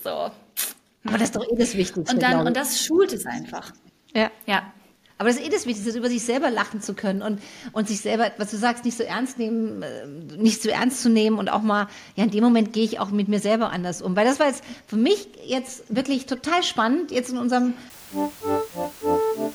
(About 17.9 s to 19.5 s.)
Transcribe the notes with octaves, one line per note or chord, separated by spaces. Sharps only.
G2 G3 D4
G2 G3 D4 A4
F2 F3 D4
F2 F3 D4 A4
C3 A3 D4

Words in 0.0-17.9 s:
So. Aber das ist doch eh das Wichtigste. Und dann, und das schult es einfach. Ja. Ja. Aber das ist eh das Wichtigste, über sich selber lachen zu können und, und sich selber, was du sagst, nicht so ernst nehmen, äh, nicht zu ernst zu nehmen und auch mal, ja, in dem Moment gehe ich auch mit mir selber anders um. Weil das war jetzt für mich jetzt wirklich total spannend, jetzt in unserem